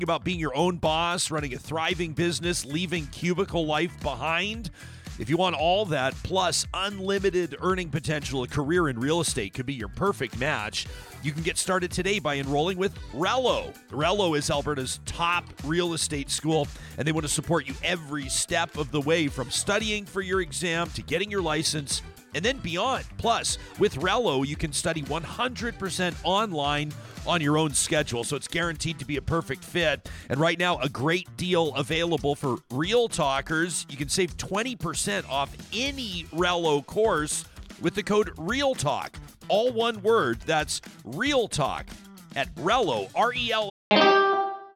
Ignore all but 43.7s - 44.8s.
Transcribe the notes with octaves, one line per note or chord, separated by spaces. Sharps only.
G#3
D#4
G4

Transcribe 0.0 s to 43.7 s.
about being your own boss, running a thriving business, leaving cubicle life behind, if you want all that plus unlimited earning potential, a career in real estate could be your perfect match. You can get started today by enrolling with Rello. Rello is Alberta's top real estate school, and they want to support you every step of the way from studying for your exam to getting your license and then beyond. Plus, with Rello, you can study 100% online on your own schedule, so it's guaranteed to be a perfect fit. And right now, a great deal available for real talkers. You can save 20% off any Rello course with the code REALTALK. All one word, that's Real Talk at Rello, R E L